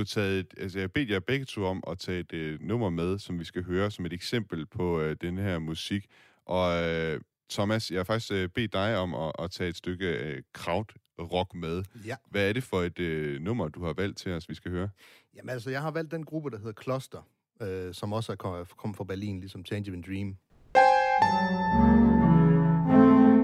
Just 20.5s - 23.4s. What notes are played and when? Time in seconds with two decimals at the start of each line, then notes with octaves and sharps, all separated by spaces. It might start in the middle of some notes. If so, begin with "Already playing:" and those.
20.75 C5 G5 G#5
21.22 G2 F#3 A5
21.70 C#2 F#3 A#3
22.20 C#3 E3
22.87 G#2 A3 C4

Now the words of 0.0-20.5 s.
har taget, altså jeg bedt jer begge to om at tage et øh, nummer med, som vi skal høre som et eksempel på øh, den her musik. Og øh, Thomas, jeg har faktisk øh, bedt dig om at, at tage et stykke øh, kraut rock med. Ja. Hvad er det for et øh, nummer, du har valgt til os, vi skal høre? Jamen altså, jeg har valgt den gruppe, der hedder Kloster, øh, som også er kommet kom fra Berlin, ligesom Tangerine Dream.